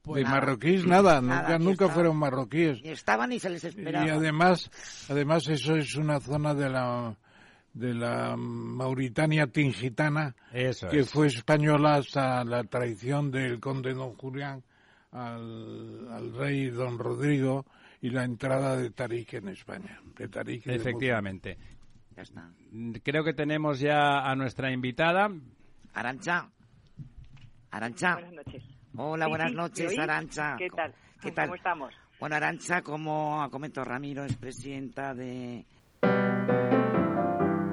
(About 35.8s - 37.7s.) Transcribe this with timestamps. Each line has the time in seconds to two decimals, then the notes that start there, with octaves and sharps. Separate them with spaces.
36.03 B2 G3 B3
36.48 B2 G3 B3
36.71 A3 C4
36.94 G2 E3 G3 C4 E4
37.16 D4 F4
37.40 G2 E3 G3 E4 G4